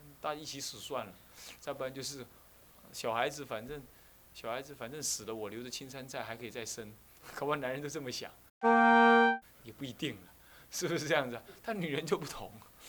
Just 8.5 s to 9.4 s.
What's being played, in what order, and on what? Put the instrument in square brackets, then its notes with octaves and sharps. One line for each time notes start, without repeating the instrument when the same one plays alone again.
[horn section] A#3 [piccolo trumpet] G5